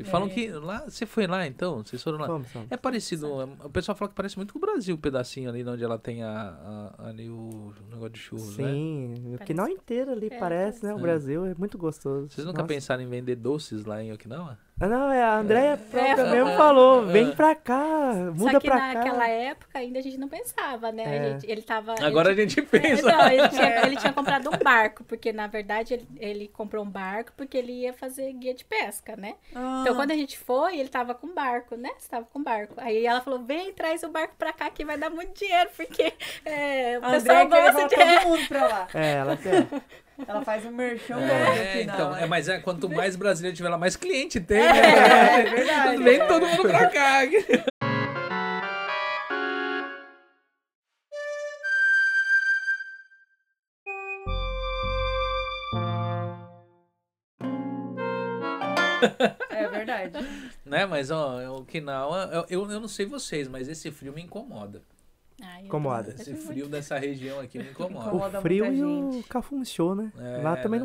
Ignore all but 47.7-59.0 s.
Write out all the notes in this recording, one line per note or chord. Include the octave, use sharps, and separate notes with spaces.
A#2 C#3 G#3 C5 C#5 B5
F4 C5
F#3 A4 B5
G4 D5 F5
D5 D#5 G#5 B5 C#6
C#4 F4 F#4 G#4
D5
G6
G4 D#7
F1 C5 D6
F#1
A2 F3
B1 C4 C#4
A#4 C5
C#4 E4
B1 A#2 C#4 D5 G5
F#3 F4 B4